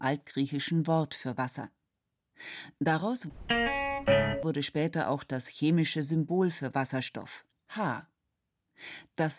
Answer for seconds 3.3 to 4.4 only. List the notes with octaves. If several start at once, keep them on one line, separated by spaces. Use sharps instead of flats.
A#3
C#4
G#2 C#3 A3 C#5